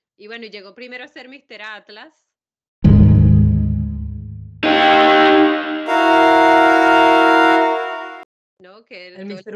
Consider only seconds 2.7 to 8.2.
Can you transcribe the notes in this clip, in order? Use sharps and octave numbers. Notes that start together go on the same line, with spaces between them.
D2 G#2 D#3 G#3
D#4 G4
E4 F#4 A#4 F5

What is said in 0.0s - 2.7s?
Y bueno, llegó primero a ser Mr. Atlas,